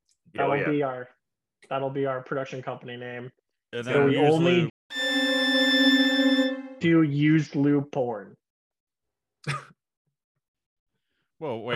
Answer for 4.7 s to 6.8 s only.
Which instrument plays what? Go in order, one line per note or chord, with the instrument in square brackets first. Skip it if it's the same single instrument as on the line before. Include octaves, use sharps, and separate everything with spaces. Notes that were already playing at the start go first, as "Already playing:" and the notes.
[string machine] C4 C#4 C5 [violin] A6